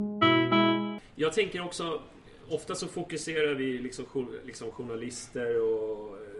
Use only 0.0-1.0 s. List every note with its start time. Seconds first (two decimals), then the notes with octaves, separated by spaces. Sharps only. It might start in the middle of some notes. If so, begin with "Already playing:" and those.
Already playing: G#3
0.22 B2 E4
0.52 G#3 E4